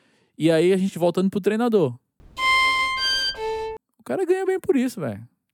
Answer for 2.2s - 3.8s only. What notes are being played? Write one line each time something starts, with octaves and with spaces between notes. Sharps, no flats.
C6
G6
A4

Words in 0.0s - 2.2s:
E aí a gente voltando pro treinador.